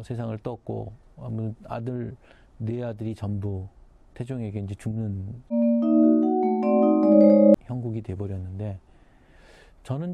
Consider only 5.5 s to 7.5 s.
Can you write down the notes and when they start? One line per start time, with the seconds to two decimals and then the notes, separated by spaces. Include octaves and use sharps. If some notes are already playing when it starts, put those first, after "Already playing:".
Already playing: A#3 D5
5.62 A#3
5.82 D#4 E5
6.03 F#4
6.23 F#4 F#5
6.43 A3
6.63 C4 D5
6.83 D#4
7.03 G#3 D5
7.12 C#5
7.21 G#3 C5
7.30 C#5